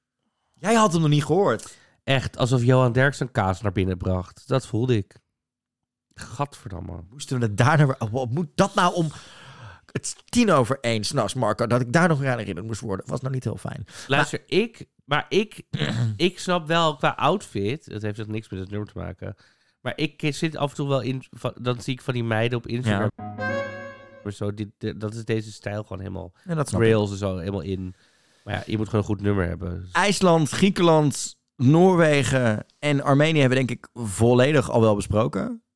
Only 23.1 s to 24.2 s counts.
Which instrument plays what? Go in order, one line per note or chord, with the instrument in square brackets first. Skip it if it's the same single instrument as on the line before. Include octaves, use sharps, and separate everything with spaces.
[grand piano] G#2
[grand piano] G#2 [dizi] C5
[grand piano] A#2 [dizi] C#5